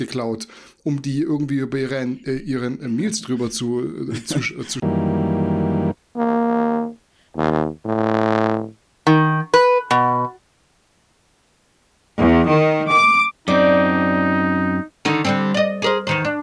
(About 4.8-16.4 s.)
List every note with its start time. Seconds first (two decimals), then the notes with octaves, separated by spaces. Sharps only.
4.82 F#2 D#3 E3 G3 A#3
6.17 A#3
7.36 D#2
7.86 A2
9.07 D#3
9.54 B4
9.91 B2
12.18 E2
12.47 D#3
12.91 D6
13.48 F#2 C4 D#4 D5
15.05 D3 D#3 D#4
15.25 D3 G3 C4
15.54 D5 D#5
15.82 G#4 A#4 C5
16.07 E2 D#3 C5
16.25 D4